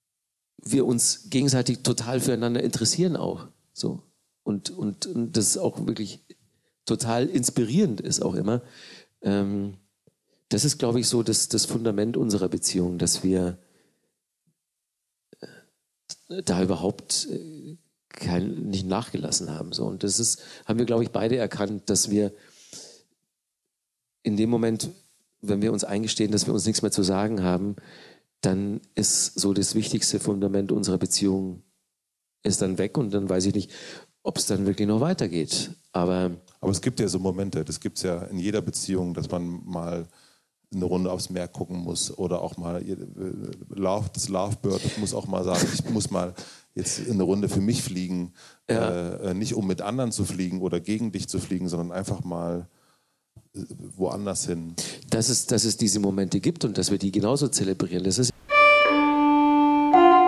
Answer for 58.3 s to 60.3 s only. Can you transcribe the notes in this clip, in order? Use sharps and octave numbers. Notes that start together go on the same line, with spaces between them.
D5
D4
F4 F#5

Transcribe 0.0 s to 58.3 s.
wir uns gegenseitig total füreinander interessieren auch so und, und, und das auch wirklich total inspirierend ist auch immer. Ähm, das ist, glaube ich, so das, das Fundament unserer Beziehung, dass wir äh, da überhaupt äh, kein, nicht nachgelassen haben. So. Und das ist, haben wir, glaube ich, beide erkannt, dass wir in dem Moment, wenn wir uns eingestehen, dass wir uns nichts mehr zu sagen haben, dann ist so das wichtigste Fundament unserer Beziehung ist dann weg und dann weiß ich nicht, ob es dann wirklich noch weitergeht. Aber, Aber es gibt ja so Momente, das gibt es ja in jeder Beziehung, dass man mal eine Runde aufs Meer gucken muss oder auch mal äh, das Lovebird muss auch mal sagen, ich muss mal jetzt eine Runde für mich fliegen, ja. äh, nicht um mit anderen zu fliegen oder gegen dich zu fliegen, sondern einfach mal äh, woanders hin. Dass es, dass es diese Momente gibt und dass wir die genauso zelebrieren, das ist